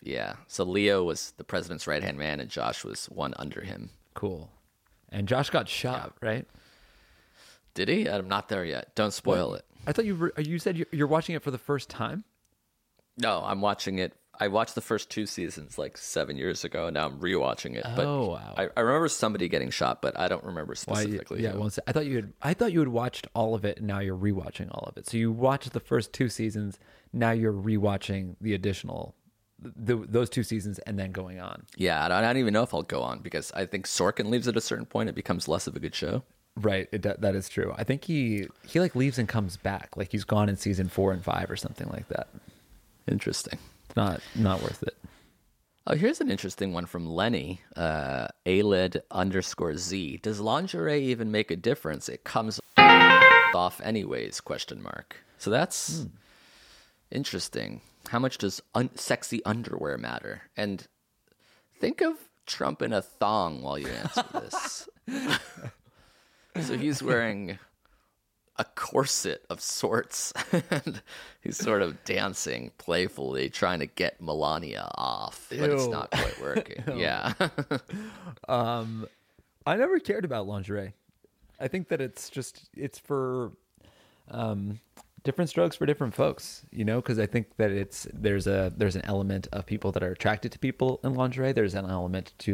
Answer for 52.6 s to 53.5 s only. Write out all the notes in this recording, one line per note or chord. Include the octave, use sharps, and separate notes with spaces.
F3 C4 G#4
A#4
A#4
C5
C5
A#4